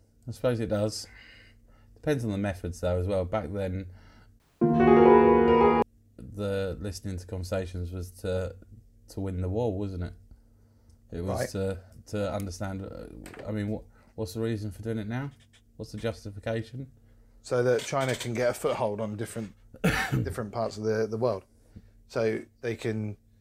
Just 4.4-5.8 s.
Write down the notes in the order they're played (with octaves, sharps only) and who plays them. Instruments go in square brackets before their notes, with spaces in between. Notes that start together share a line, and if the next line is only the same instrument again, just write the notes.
[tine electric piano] D#3 A#3 F4
[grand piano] F#4
G#4
A#4
B4
A#4
G#4